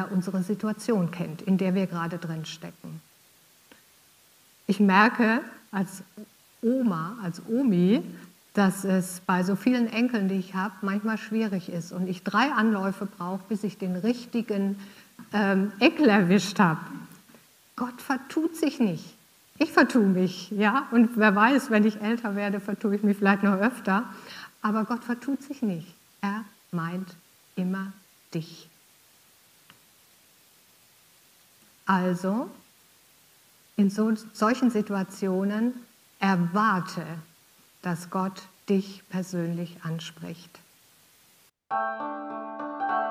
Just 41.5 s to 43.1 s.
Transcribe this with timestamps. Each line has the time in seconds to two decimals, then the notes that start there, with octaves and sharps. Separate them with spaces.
41.71 A3 G5
42.00 D4
42.30 A3
42.59 D4
42.80 G5
42.89 A3 F#5